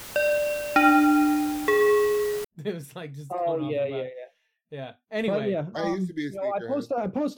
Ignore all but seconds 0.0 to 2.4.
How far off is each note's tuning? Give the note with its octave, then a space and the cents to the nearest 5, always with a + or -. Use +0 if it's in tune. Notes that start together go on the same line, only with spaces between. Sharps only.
D5 +10
D4 +30
G#4 +10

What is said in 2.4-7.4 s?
It was like just Oh going yeah, about- yeah, yeah. yeah. But Anyway, yeah, I used um, to be a you know, I post I post